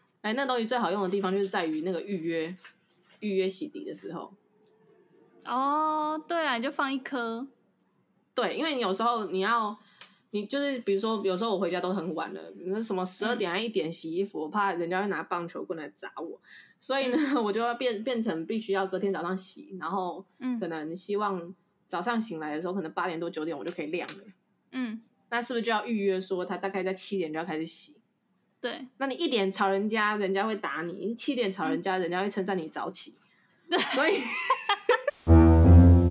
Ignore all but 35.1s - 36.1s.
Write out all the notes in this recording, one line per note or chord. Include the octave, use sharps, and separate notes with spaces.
E2
F2